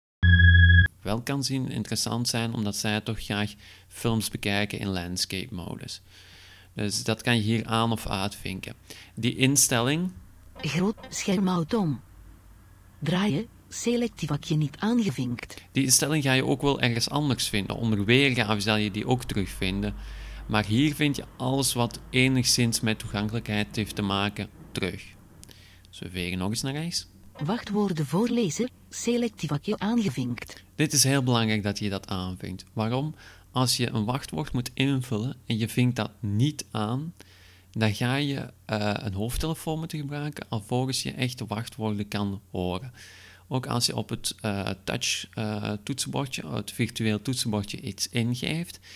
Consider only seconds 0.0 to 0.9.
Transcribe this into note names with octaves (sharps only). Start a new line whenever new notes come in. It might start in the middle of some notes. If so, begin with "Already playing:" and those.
F2 G#6